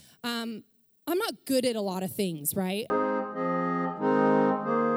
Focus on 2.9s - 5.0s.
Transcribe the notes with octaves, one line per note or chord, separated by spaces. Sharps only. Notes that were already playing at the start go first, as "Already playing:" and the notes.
Already playing: G#3 C4 D#4 G#4 C5
F3 C4 G#4 D#5
D#3 G#3 C4 D#4
D#3 A#3 G#4 C5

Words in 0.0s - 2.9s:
Um, I'm not good at a lot of things, right?